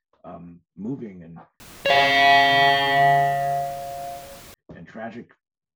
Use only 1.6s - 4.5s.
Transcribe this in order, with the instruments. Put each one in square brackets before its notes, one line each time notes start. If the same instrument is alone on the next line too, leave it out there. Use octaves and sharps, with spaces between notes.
[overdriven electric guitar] C#5 F5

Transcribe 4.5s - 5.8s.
and tragic